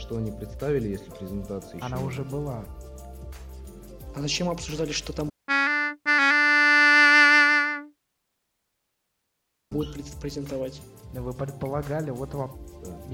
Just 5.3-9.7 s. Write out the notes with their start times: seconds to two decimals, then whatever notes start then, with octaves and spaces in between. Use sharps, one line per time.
5.49 C#4
5.68 D4
6.07 D4
6.19 C#4
6.31 D4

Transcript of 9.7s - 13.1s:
будет презентовать? Но вы предполагали, вот вам Да.